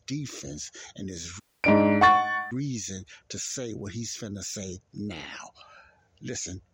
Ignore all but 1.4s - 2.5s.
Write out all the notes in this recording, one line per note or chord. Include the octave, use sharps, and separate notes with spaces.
G#2 D4 D7
F#5 C#6 A6